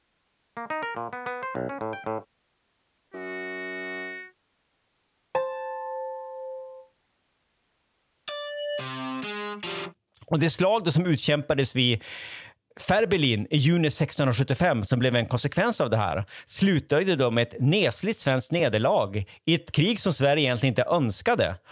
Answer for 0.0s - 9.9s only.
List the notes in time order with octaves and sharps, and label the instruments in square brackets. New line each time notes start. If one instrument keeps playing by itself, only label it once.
[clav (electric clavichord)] A#3
D#4
A#4
A#2
B3
B3
C5
B1
C#4
A2
G5
A2
[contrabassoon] F#2 [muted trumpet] F#4
[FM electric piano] C5 [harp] A5
[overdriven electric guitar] D5
C3
G#3
F3 G3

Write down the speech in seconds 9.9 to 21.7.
Och det slag då som utkämpades vid Färbelin i juni 1675, som blev en konsekvens av det här, slutade då med ett nesligt svenskt nederlag i ett krig som Sverige egentligen inte önskade.